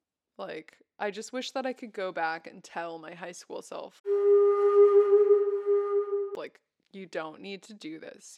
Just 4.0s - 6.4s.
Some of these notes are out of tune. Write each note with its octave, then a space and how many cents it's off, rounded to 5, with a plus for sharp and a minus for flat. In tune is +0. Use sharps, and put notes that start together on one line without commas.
G#4 -40
G#4 -45